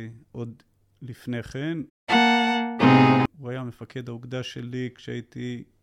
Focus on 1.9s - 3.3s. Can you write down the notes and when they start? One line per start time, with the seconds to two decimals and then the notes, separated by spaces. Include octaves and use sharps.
2.09 A#3 F#5 A5
2.78 A2 C3 B3 C4 D#4 G#4